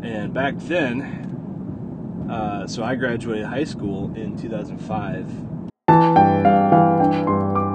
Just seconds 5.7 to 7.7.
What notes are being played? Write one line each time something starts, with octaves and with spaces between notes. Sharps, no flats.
E3 A5
G2 G5
G2 F5
E3 F5
D4 G5
G2 C6
D6